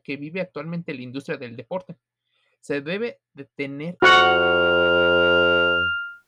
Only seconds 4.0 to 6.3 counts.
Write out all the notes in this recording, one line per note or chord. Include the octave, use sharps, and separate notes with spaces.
F2 F#4 F#5 F6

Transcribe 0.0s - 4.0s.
que vive actualmente la industria del deporte. Se debe de tener